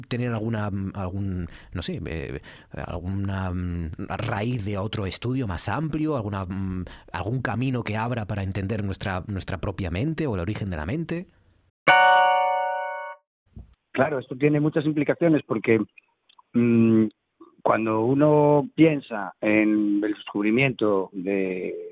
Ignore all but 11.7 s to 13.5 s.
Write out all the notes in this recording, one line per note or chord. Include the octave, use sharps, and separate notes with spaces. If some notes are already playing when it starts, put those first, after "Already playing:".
C#5 D5 F#5 A#5